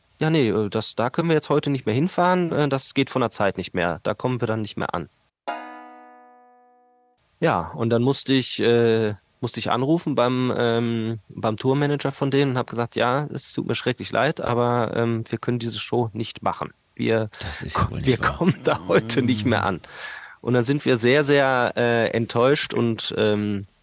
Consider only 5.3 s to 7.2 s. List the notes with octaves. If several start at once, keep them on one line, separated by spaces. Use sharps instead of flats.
B3 D#4 F5 G#5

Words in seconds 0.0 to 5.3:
Ja, nee, äh, das, da können wir jetzt heute nicht mehr hinfahren. Äh, das geht von der Zeit nicht mehr. Da kommen wir dann nicht mehr an.